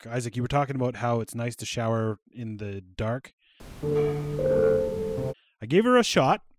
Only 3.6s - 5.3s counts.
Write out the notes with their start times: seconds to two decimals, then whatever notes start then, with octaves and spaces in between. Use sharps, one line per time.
3.83 D3 A4
4.39 C5
4.50 A4
5.17 C3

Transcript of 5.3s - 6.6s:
I gave her a shot,